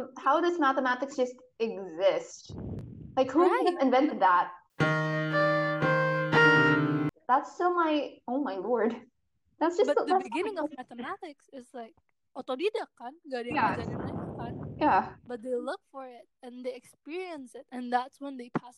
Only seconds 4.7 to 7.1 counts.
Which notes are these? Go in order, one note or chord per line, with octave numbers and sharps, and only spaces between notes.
D#3 D#5
D5
D#3 C5
D#3 A#4
D3
C3
D3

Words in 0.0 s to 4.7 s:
how does mathematics just exist? Like, who Right. invented that?